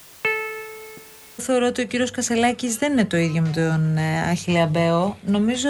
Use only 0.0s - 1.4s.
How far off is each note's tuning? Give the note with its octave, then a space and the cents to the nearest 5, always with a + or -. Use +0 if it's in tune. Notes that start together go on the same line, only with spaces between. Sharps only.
A4 -15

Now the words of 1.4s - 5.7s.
θεωρώ ότι ο κύριος Κασελάκης δεν είναι το ίδιο με τον ε, Άχιλε Αμπέο, νομίζω